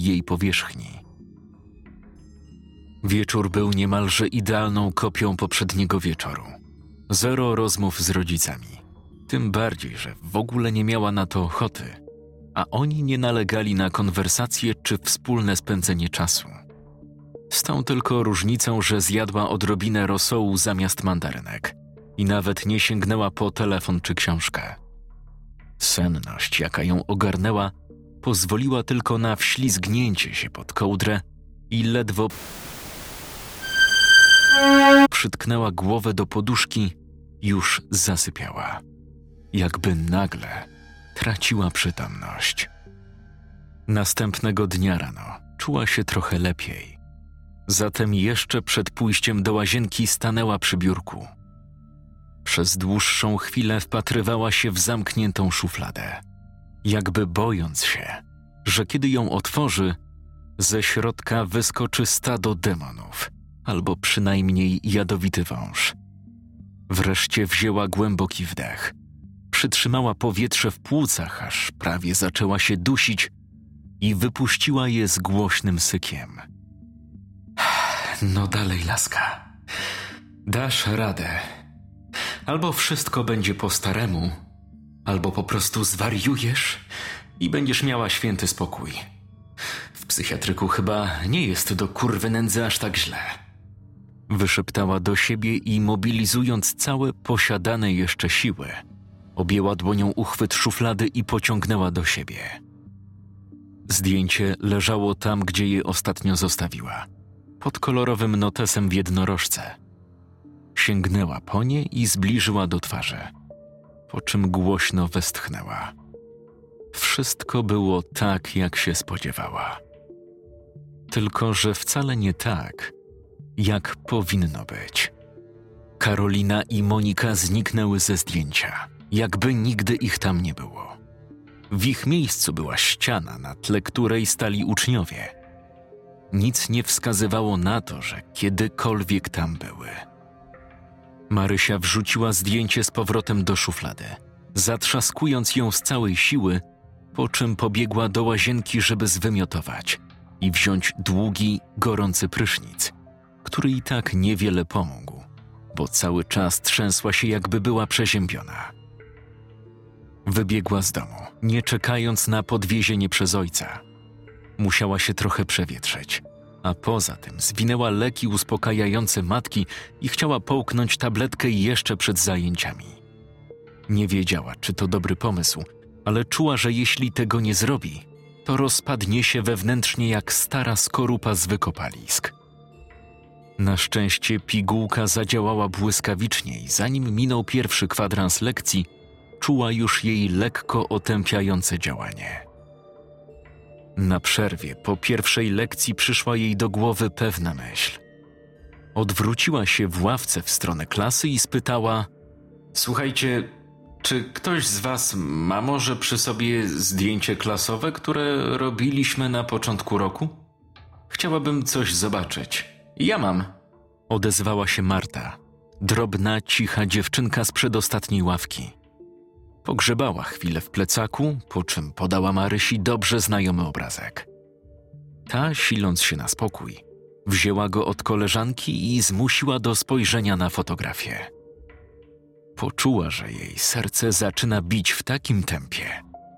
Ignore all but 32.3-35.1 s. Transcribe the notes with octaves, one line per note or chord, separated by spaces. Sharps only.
G6
C#4